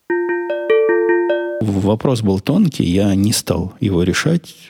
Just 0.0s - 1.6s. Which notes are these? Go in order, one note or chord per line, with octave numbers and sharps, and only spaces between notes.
F4
F4
D5
A4
F4
F4
D5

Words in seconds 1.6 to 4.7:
вопрос был тонкий, я не стал его решать.